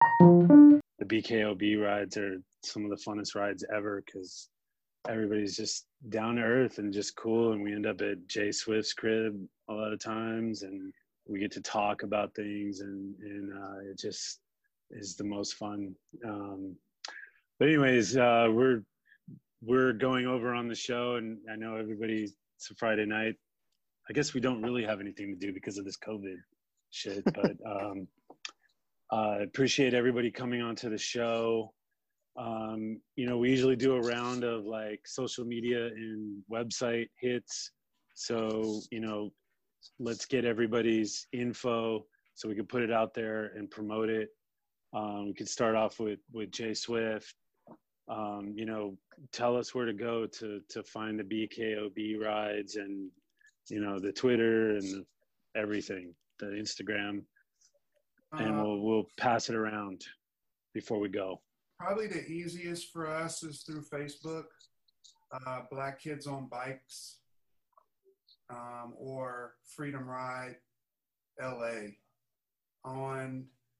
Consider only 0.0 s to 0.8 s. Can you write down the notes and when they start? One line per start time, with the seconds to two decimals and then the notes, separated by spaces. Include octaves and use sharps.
0.01 A#5
0.20 F3
0.50 D4